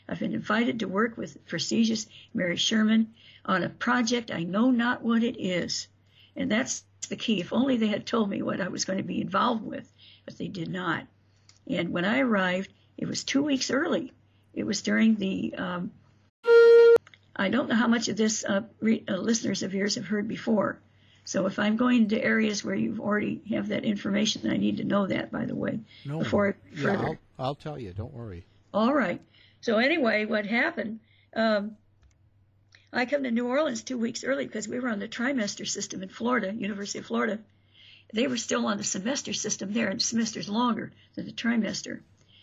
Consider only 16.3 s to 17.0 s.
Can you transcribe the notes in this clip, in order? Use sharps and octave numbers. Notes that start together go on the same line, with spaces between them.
A#4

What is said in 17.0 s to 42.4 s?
I don't know how much of this uh, re- uh, listeners of yours have heard before. So if I'm going to areas where you've already have that information, I need to know that, by the way, no, before I yeah. I'll, I'll tell you. Don't worry. All right. So anyway, what happened? Um, I come to New Orleans two weeks early because we were on the trimester system in Florida, University of Florida. They were still on the semester system there, and the semester's longer than the trimester.